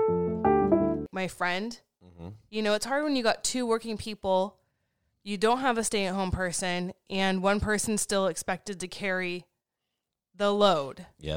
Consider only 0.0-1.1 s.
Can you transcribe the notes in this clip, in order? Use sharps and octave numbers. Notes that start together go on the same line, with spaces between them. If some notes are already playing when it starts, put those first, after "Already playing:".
Already playing: A4
F2
A3
D2 G4
G3
E4
D2